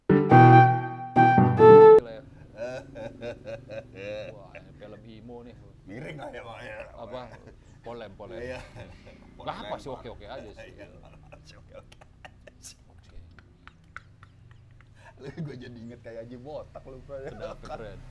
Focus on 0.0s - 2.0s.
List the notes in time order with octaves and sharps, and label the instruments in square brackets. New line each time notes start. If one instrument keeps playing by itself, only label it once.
[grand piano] D3 G3
[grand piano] B2 E3 [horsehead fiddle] G5
[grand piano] B2 E3 [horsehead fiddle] G5
[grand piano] G2 B2
[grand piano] B2 E3 [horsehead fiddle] A4
[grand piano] A3
D3 G3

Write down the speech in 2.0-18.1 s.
lah ya. Wah, ini film emo nih. Miring lah ya, Pak. Ya. Apa? Polem, polem. Iya. Nggak apa sih, oke-oke aja sih. Iya, oke-oke. Oke. Lu gue jadi inget kayak Haji Botak lu, Pak. Kenapa, friend?